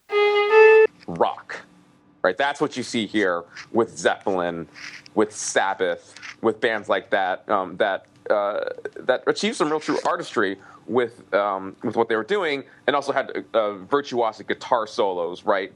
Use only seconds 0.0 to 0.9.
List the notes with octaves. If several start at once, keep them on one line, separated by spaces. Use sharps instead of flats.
G#4
A4